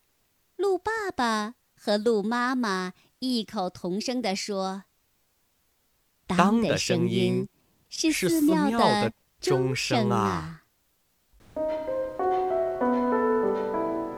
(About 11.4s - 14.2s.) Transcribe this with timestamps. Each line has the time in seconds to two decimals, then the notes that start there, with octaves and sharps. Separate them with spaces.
11.56 D#4
11.87 C5
12.19 F#4
12.50 E5
12.81 B3
13.12 A4
13.43 G3
13.74 E4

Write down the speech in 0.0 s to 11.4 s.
鹿爸爸和鹿妈妈异口同声地说：“当的声音是寺庙的钟声啊！